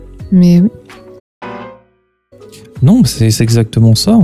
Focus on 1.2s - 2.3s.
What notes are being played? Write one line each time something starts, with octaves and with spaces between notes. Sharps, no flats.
B1 A#2 G3 B3 B4
C5